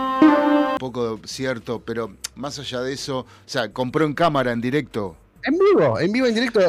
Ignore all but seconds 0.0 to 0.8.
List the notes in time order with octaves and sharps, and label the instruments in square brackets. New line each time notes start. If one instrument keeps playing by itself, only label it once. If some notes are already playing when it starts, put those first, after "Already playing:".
Already playing: [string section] C4
[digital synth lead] D#4
D4